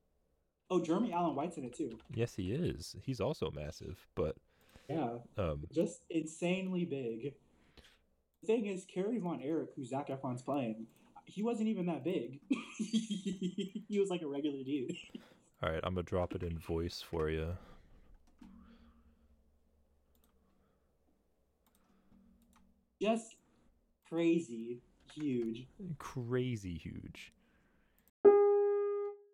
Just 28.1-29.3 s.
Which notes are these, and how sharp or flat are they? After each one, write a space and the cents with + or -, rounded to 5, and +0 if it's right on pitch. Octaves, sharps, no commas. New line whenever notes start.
G#4 -35